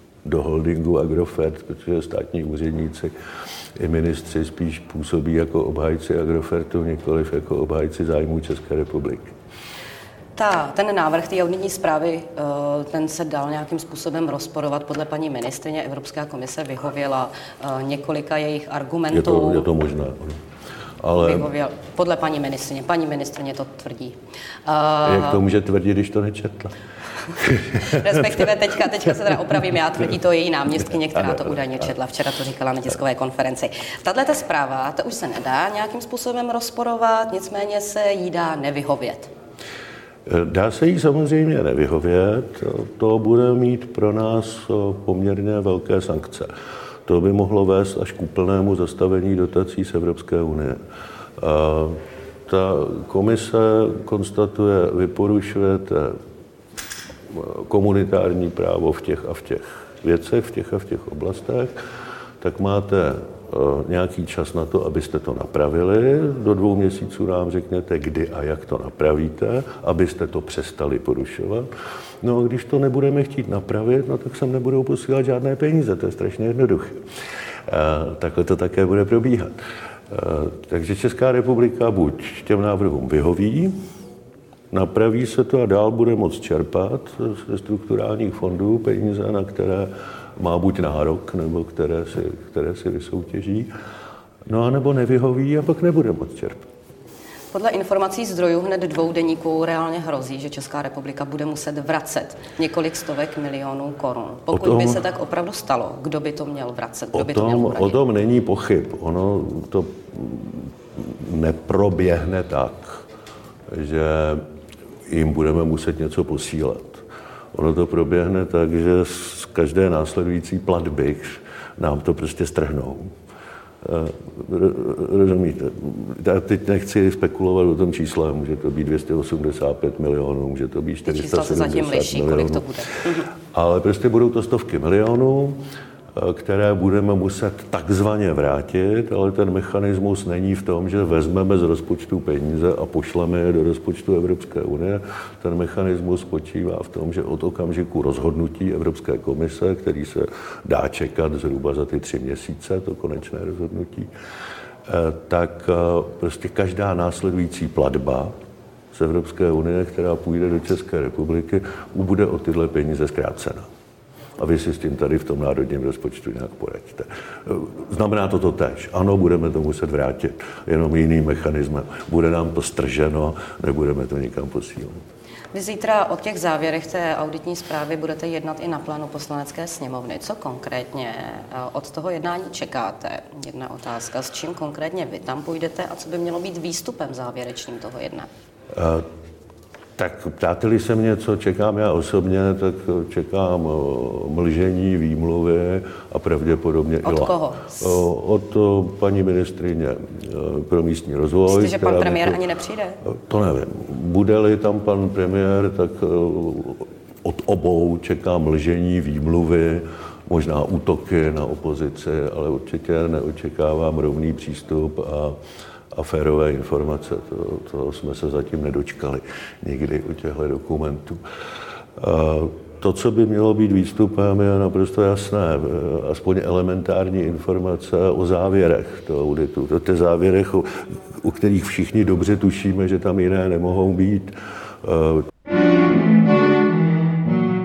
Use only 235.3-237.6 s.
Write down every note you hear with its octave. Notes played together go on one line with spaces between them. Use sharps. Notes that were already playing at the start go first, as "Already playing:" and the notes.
F3 G3 C#4 D4 F4 F#4
E3 G3 A3 B3 C4
D3 G#3 D4 F#4
D#3 E3
A#2 F#3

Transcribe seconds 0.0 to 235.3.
do holdingu Agrofert, protože státní úředníci i ministři spíš působí jako obhájci Agrofertu, nikoliv jako obhájci zájmů České republiky. Ta, ten návrh té auditní zprávy, eh, ten se dal nějakým způsobem rozporovat. Podle paní ministrině Evropská komise vyhověla eh, několika jejich argumentů. Je to, je to možné. Ale... Vyhověl, podle paní ministrině. Paní ministrině to tvrdí. Jak to může tvrdit, když to nečetla? Respektive teďka, teďka se teda opravím, já tvrdí to její náměstkyně, která to údajně četla, včera to říkala na tiskové konferenci. Tahle ta zpráva, to už se nedá nějakým způsobem rozporovat, nicméně se jí dá nevyhovět. Dá se jí samozřejmě nevyhovět, to bude mít pro nás poměrně velké sankce. To by mohlo vést až k úplnému zastavení dotací z Evropské unie. A ta komise konstatuje, vy porušujete komunitární právo v těch a v těch věcech, v těch a v těch oblastech, tak máte Eh, nějaký čas na to, abyste to napravili. Do dvou měsíců nám řekněte, kdy a jak to napravíte, abyste to přestali porušovat. No a když to nebudeme chtít napravit, no tak sem nebudou posílat žádné peníze, to je strašně jednoduché. Eh, takhle to také bude probíhat. Eh, takže Česká republika buď těm návrhům vyhoví, napraví se to a dál bude moct čerpat ze strukturálních fondů peníze, na které má buď nárok, nebo které si, které si vysoutěží, no a nebo nevyhoví a pak nebude moc čerpat. Podle informací zdrojů hned dvou deníků reálně hrozí, že Česká republika bude muset vracet několik stovek milionů korun. Pokud tom, by se tak opravdu stalo, kdo by to měl vracet? Kdo o, by tom, to měl o tom není pochyb. Ono to neproběhne tak, že jim budeme muset něco posílat. Ono to proběhne tak, že z každé následující platby nám to prostě strhnou. Eh, rozumíte? Já teď nechci spekulovat o tom čísle, může to být 285 milionů, může to být 470 milionů. Kolik to bude. Ale prostě budou to stovky milionů které budeme muset takzvaně vrátit, ale ten mechanismus není v tom, že vezmeme z rozpočtu peníze a pošleme je do rozpočtu Evropské unie. Ten mechanismus spočívá v tom, že od okamžiku rozhodnutí Evropské komise, který se dá čekat zhruba za ty tři měsíce, to konečné rozhodnutí, eh, tak eh, prostě každá následující platba z Evropské unie, která půjde do České republiky, bude o tyhle peníze zkrácena a vy si s tím tady v tom národním rozpočtu nějak poraďte. Znamená to to tež. Ano, budeme to muset vrátit, jenom jiným mechanismem. Bude nám to strženo, nebudeme to nikam posílat. Vy zítra o těch závěrech té auditní zprávy budete jednat i na plánu poslanecké sněmovny. Co konkrétně eh, od toho jednání čekáte? Jedna otázka. S čím konkrétně vy tam půjdete a co by mělo být výstupem závěrečným toho jednání? Eh, tak ptáte se mě, co čekám já osobně, tak čekám mlžení, výmluvy a pravděpodobně od i Od koho? Od paní ministrině pro místní rozvoj. Myslíte, že pan premiér to, ani nepřijde? To nevím. Bude-li tam pan premiér, tak od obou čekám mlžení, výmluvy, možná útoky na opozici, ale určitě neočekávám rovný přístup a a férové informace. To, to jsme se zatím nedočkali nikdy u těchto dokumentů. To, co by mělo být výstupem, je naprosto jasné. Aspoň elementární informace o závěrech toho auditu. To ty závěrech, u, u kterých všichni dobře tušíme, že tam jiné nemohou být.